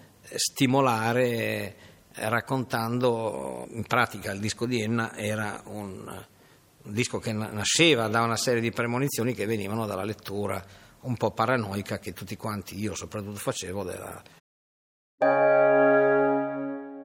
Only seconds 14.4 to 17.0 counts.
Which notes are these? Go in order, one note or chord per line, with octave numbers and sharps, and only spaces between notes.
C#3 C#4 C#5 D#5 G5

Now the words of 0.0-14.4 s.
stimolare eh, raccontando, in pratica il disco di Enna era un, un disco che nasceva da una serie di premonizioni che venivano dalla lettura un po' paranoica che tutti quanti, io soprattutto facevo della,